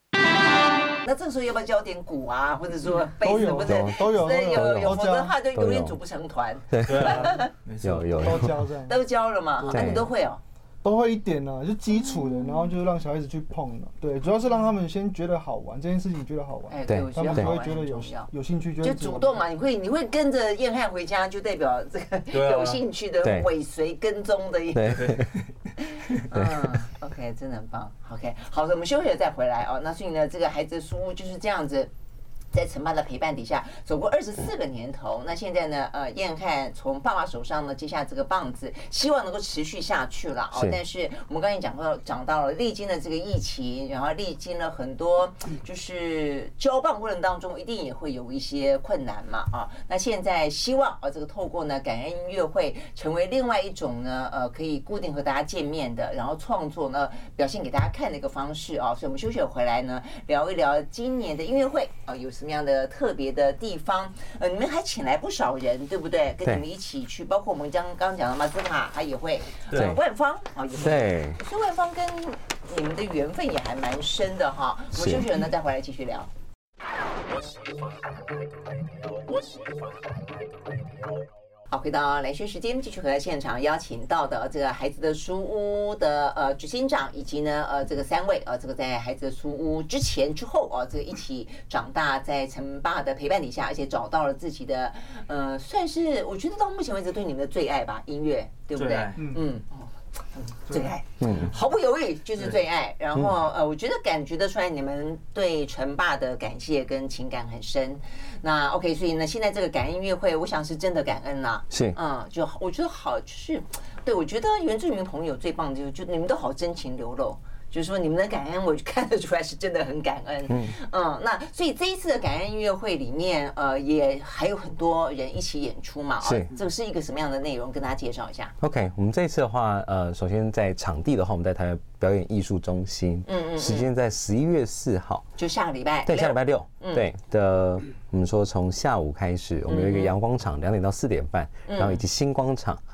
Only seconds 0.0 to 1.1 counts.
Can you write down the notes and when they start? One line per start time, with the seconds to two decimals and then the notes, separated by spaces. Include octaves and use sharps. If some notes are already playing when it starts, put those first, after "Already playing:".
0.14 G4
0.25 E4
0.35 G4
0.46 D4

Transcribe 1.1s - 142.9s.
那这个时候要不要教点鼓啊，或者说贝斯？不是都有，有有，否则的话就永远组不成团。对，有有都教这样，都教了嘛？那你都会哦，都会一点呢，就基础的，然后就让小孩子去碰了。对，主要是让他们先觉得好玩，这件事情觉得好玩，对，他们就会觉得有有兴趣，就主动嘛。你会你会跟着燕翰回家，就代表这个有兴趣的尾随跟踪的一个。嗯，OK，真的很棒。OK，好的，我们休息了再回来哦。那所以呢，这个孩子的书屋就是这样子。在陈爸的陪伴底下，走过二十四个年头。那现在呢？呃，彦翰从爸爸手上呢接下这个棒子，希望能够持续下去了哦。但是我们刚才讲到，讲到了历经了这个疫情，然后历经了很多，就是交棒过程当中，一定也会有一些困难嘛啊。那现在希望啊，这个透过呢感恩音乐会，成为另外一种呢呃可以固定和大家见面的，然后创作呢表现给大家看的一个方式啊。所以我们休息回来呢，聊一聊今年的音乐会啊，有什么。什么样的特别的地方？呃，你们还请来不少人，对不对？跟你们一起去，包括我们刚刚讲的马斯卡，他也会。呃，万方啊，也会。对，所以万方跟你们的缘分也还蛮深的哈。我们休息了呢，再回来继续聊。好，回到来学时间，继续和现场邀请到的这个孩子的书屋的呃执行长，以及呢呃这个三位呃这个在孩子的书屋之前之后啊，这个一起长大，在陈爸的陪伴底下，而且找到了自己的呃算是我觉得到目前为止对你们的最爱吧，音乐对不对？嗯嗯。最爱，嗯，毫不犹豫就是最爱。然后呃，我觉得感觉得出来，你们对陈爸的感谢跟情感很深。那 OK，所以呢，现在这个感恩音乐会，我想是真的感恩呐。是，嗯，就我觉得好，就是对我觉得原住民朋友最棒的就是，就你们都好真情流露。就是说，你们的感恩，我看得出来是真的很感恩。嗯嗯，那所以这一次的感恩音乐会里面，呃，也还有很多人一起演出嘛。是，这个是一个什么样的内容？跟大家介绍一下。OK，我们这一次的话，呃，首先在场地的话，我们在台湾表演艺术中心。嗯嗯。时间在十一月四号，就下个礼拜。对，下礼拜六。对的，我们说从下午开始，我们有一个阳光场，两点到四点半，然后以及星光场，